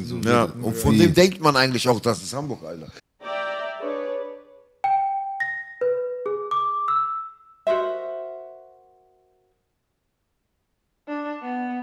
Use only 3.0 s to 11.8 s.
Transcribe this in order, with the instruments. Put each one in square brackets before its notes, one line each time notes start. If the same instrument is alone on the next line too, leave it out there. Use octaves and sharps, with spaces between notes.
[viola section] D5 E5 G5 A#5
D4 G#4 B4 C#5 D5
[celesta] G5
A#6
B4
G#4
D6
E6
[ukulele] F#4 A#4 C5 E5
[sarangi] D4
B3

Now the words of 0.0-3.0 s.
So. ja, und von Wie- dem denkt man eigentlich auch, das ist Hamburg, Alter.